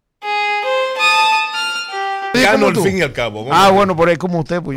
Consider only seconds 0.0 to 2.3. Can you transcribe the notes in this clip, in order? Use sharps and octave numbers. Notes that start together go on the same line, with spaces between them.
G#4
C5
A5 D#6
F6
G4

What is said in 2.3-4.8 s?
dije como al tú. fin y al cabo. Ah, bueno, por ahí como usted, pues